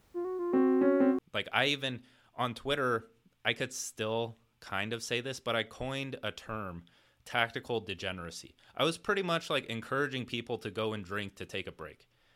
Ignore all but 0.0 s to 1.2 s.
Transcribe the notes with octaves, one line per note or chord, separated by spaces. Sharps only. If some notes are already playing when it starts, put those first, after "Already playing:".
F4
F#4
F4
C4 F#4
C#4
C4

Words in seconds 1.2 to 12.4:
Like I even on Twitter I could still kind of say this, but I coined a term tactical degeneracy. I was pretty much like encouraging people to go and drink to take a break.